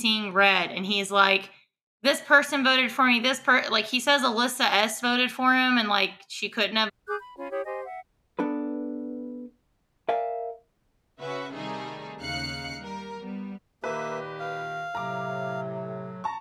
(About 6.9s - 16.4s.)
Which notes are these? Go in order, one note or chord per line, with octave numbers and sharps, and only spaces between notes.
G#4 D6 F#6 G6
B5
C#4 F4 B5
E4 G4 C#5 D#6
G4 C5 D#5 G#5
E5 F#5
B3 D4 A4 B4
A#4 D5 E5 F5 G#5
C#3 C#4 F#4 B4 E5
C3 D#3 G3 A3 D#4 G#4
D#2 C#3 D#4 F5 F#6 C#7
G3 A#4
G3 B3
A#2 D#3 A#3 G4 B4 E5
F5
A2 C3 F#3 A#5 D6
A5 A#5 C#6